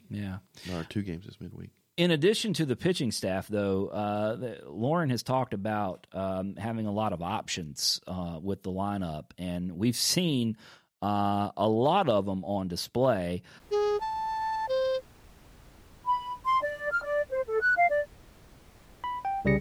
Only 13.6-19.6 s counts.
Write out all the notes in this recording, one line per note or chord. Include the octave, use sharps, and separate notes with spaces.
G#4
A5
C5
B5
C6
D5
F6
D5
C5
A4
F#6
F5
D5
B5
G5
C2 C#3 G3 G#4 A#6 C#7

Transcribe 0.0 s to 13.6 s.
Yeah. Or two games this midweek. In addition to the pitching staff, though, uh, the, Loren has talked about um, having a lot of options uh, with the lineup, and we've seen uh, a lot of them on display